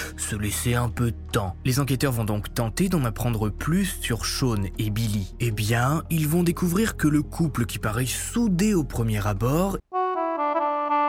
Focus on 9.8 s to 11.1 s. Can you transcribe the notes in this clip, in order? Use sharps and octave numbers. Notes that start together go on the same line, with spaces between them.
F#4
E4
D4
E4
D4
D4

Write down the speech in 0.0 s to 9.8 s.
se laisser un peu de temps. Les enquêteurs vont donc tenter d'en apprendre plus sur Sean et Billy. Eh bien, ils vont découvrir que le couple qui paraît soudé au premier abord